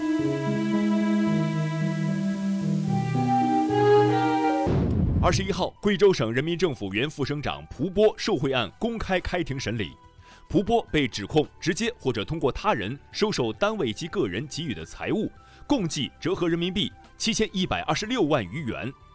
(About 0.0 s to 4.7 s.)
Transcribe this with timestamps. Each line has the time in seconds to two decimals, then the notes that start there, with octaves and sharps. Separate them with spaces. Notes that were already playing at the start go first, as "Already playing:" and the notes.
Already playing: D#4 E4
0.19 C#3
0.47 G#3
0.73 G#3
1.01 G#3
1.27 D#3
1.53 D#3
1.81 G3
2.08 G3
2.35 G3
2.61 D#3
2.88 B2 G4
3.15 B3
3.42 D#4
3.68 B2 G#4
3.95 D#4
4.09 G4 A#4
4.23 D#4
4.49 C#5